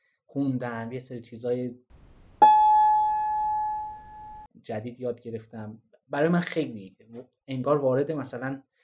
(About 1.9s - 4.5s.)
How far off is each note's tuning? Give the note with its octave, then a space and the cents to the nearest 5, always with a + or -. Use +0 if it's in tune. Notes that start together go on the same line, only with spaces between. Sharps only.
G#5 +45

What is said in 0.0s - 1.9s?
خوندم یه سری چیزای